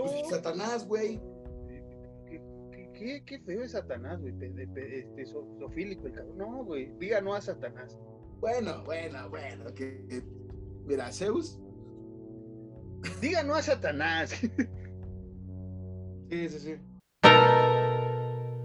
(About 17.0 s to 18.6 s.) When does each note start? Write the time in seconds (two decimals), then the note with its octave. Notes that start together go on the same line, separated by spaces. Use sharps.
17.23 B2 D#4 A4 A#4 E5 A#5